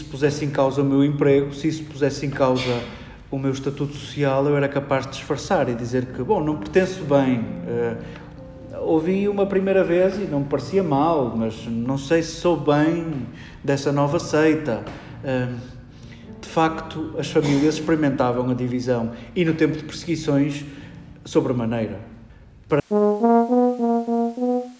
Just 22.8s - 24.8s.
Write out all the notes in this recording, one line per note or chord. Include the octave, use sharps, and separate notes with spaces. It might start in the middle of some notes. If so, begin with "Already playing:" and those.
G#3
A#3
B3
A#3
A#3
B3